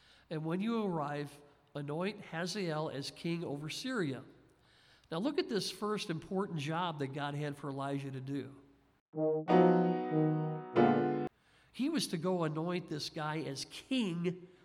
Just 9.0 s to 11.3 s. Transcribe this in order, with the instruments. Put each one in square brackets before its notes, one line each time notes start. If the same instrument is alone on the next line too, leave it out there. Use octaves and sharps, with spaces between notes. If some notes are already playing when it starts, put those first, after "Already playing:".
[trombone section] D#3
[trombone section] F3 [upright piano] F#3 B3 D#4 F#4
[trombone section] D#3
[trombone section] A#2 [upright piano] D3 G#3 B3 F4